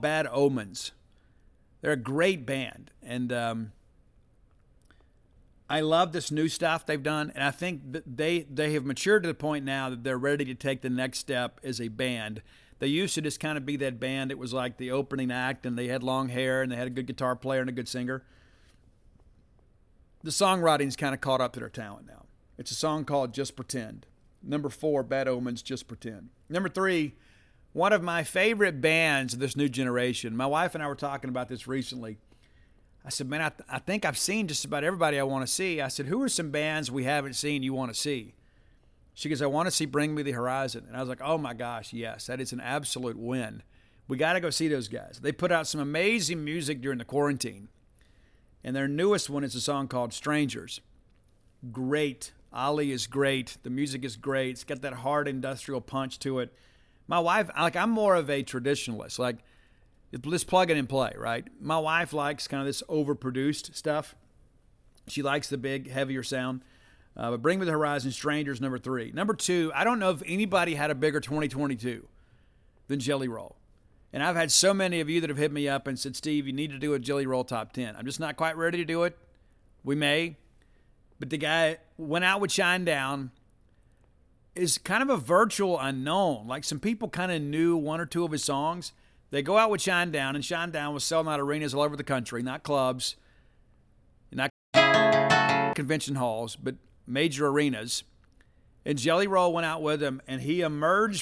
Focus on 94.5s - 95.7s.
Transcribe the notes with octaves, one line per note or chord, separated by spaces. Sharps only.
C#3 E4 G#4
A3
C#3
F#3 F#4 A4
C#3